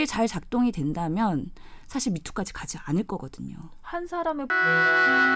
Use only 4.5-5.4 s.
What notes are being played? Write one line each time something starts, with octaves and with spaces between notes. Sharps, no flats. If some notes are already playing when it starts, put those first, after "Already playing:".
Already playing: E4 F#4
E3
E3
C4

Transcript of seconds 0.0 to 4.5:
잘 작동이 된다면 사실 미투까지 가지 않을 거거든요. 한 사람의